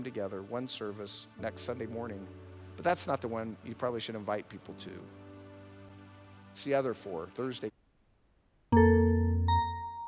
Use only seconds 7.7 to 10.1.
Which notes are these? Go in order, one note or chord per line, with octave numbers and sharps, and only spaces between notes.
F2 A#3 A4
A#5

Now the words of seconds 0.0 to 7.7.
together. One service next Sunday morning. But that's not the one you probably should invite people to. It's the other four Thursday,